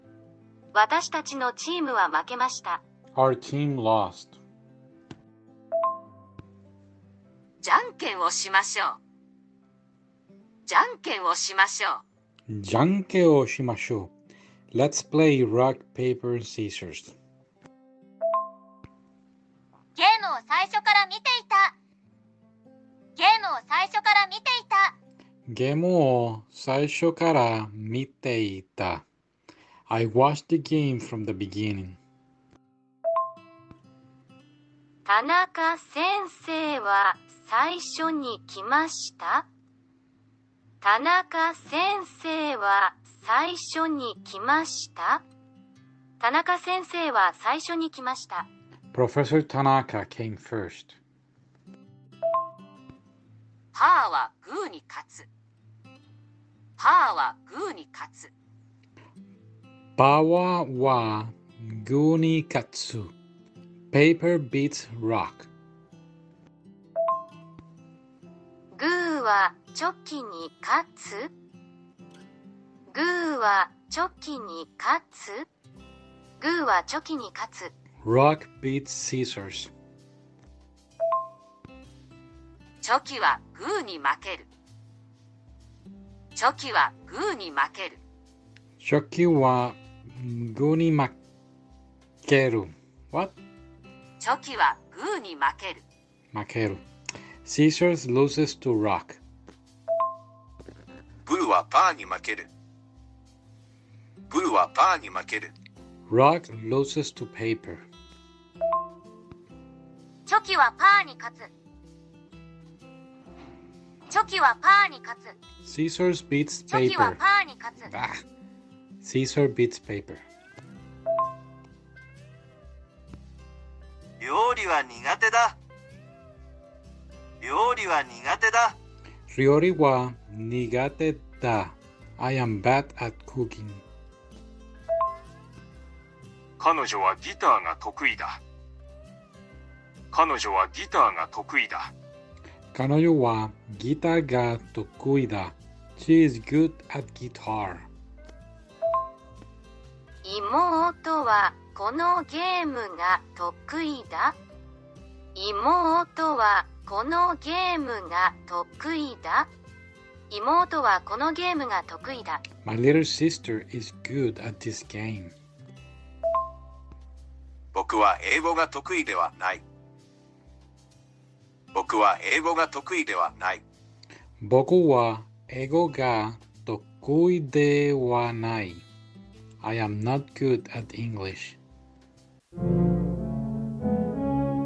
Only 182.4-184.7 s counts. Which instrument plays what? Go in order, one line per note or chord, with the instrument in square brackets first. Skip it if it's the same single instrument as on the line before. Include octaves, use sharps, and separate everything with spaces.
[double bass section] B1 B2 D3 F3
C#3 A3
F2 G#3 A3 B3
C#2 C#4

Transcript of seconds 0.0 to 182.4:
私たちのチームは負けました。Our team lost. じゃんけんをしましょうじゃんけんをしましょうじゃんけんをしましょう。Let's play rock, paper, and scissors. ゲームを最初から見ていたゲームを最初から見ていたゲームを最初から見ていた。I watched the game from the beginning. 田中先生は最初に来ました？田中先生は最初に来ました？田中先生は最初に来ました。Professor Tanaka came first. パーはグーに勝つ。パーはグーに勝つ。パワーはグーに勝つ。Paper beats チョキに勝つグーはチョキに勝つグーはチョキに勝つ Rock beats scissors. チョキはグーに負けるチョキはグーに負ける Shoki wa guni makeru. What? チョキはグーに負ける Makeru. Scissors loses to rock. ブーはパーに負ける。ブーはパーに負ける。Rock loses to paper. チョキはパーに勝つチョキはパーに勝つ Scissors beats チョキは paper. パーに勝つ Ah. Scissor beats paper. 料理は苦手だ料理は苦手だ Ryori wa nigate da. I am bad at cooking. 彼女はギターが得意だ彼女はギターが得意だ。彼女はギターが得意だ。She is good at guitar. 妹はこのゲームが得意だ。妹はこのゲームが得意だ。妹はこのゲームが得意だ。My little sister is good at this game. 僕は英語が得意ではない。僕は英語が得意ではない。僕は英語が得意ではない。I am not good at English.